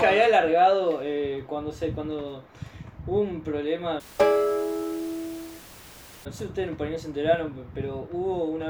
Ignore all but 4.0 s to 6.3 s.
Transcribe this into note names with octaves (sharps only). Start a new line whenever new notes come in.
E4 G#4 D5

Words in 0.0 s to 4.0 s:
que había alargado eh, cuando se cuando hubo un problema,